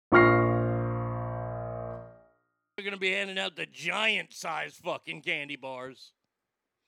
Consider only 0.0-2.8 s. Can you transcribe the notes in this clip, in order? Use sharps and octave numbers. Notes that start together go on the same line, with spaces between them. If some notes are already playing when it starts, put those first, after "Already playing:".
A#1 F3 C#6 F6 A#6 C7